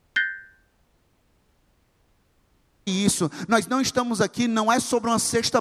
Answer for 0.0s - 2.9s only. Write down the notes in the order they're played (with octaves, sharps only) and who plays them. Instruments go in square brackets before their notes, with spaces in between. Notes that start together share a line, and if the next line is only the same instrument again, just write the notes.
[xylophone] F#6 G6 A6 A#6 C7 G7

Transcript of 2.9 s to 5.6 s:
isso. Nós não estamos aqui, não é sobre uma cesta